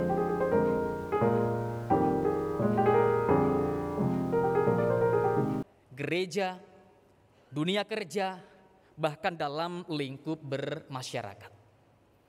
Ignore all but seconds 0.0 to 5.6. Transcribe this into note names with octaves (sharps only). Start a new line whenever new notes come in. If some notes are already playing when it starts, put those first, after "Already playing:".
Already playing: F2 D3 F3 G#3 C5
G4
G#4
G#4
C5
F2 D3 G#3 A#4
G#4
A#2 G#3 A#4
F2 D#3 G3 A#3 G4
G#4
A#2 G#3
G4
G#4
A#4
F2 D3 G3 G#4
C3 F3 G#3
A#4
G4
G#4
A#2 F3 A#3 A#4
D5
C5
A#4
G#4
G4
C3 D#3 G#3